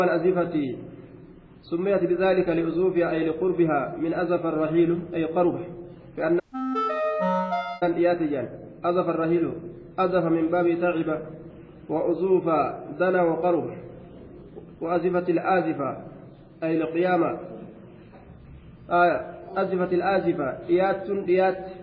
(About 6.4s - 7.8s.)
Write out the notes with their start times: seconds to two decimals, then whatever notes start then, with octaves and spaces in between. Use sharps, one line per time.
6.53 C4
6.75 A4
6.89 D#5
7.21 F#3
7.52 F5